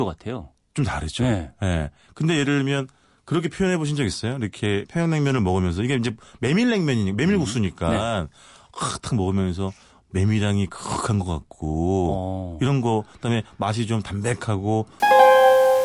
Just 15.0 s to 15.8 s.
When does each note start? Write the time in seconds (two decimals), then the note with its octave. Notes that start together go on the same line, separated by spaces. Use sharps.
15.02 G#5
15.11 C5
15.19 G5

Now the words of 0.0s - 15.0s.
같아요. 좀 다르죠. 네. 네. 근데 예를 들면 그렇게 표현해 보신 적 있어요? 이렇게 평양냉면을 먹으면서 이게 이제 메밀냉면이니까 메밀국수니까 음. 네. 탁 먹으면서 메밀향이 크크한 것 같고 어. 이런 거 그다음에 맛이 좀 담백하고